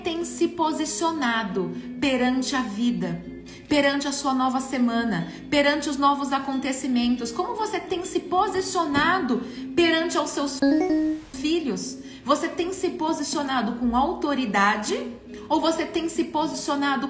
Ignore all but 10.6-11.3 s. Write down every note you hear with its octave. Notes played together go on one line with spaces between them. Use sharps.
C#4
D#4
F#4
D#4